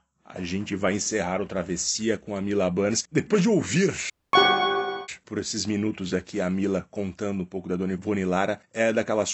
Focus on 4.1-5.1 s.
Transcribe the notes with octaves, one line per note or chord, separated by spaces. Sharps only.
G4 F#5 C#6